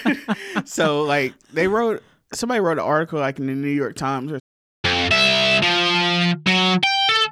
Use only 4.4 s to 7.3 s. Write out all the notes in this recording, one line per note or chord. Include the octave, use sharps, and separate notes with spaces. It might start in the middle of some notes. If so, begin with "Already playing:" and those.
F2
C2 E5
F3
F#3
G5
A4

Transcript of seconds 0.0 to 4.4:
so like they wrote somebody wrote an article like in the New York Times or